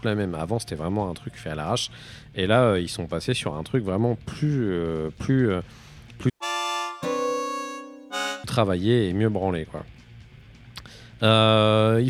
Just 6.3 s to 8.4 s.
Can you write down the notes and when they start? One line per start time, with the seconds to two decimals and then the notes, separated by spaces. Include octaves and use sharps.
6.42 F4 D5 A5
7.03 C4 D4 B4 C#5
8.12 G#3 C#4 F#5